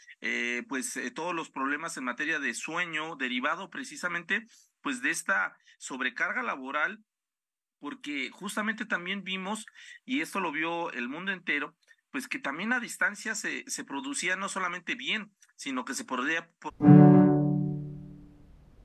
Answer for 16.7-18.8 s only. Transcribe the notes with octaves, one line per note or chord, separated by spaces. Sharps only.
D3 F#3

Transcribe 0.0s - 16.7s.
eh, pues eh, todos los problemas en materia de sueño derivado precisamente pues de esta sobrecarga laboral porque justamente también vimos y esto lo vio el mundo entero pues que también a distancia se, se producía no solamente bien sino que se podría